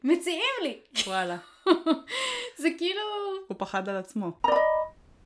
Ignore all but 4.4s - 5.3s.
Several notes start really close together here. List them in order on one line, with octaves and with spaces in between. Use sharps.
A#5 D5 B5 D#5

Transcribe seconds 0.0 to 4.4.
מציעים לי. וואלה. זה כאילו, הוא פחד על עצמו.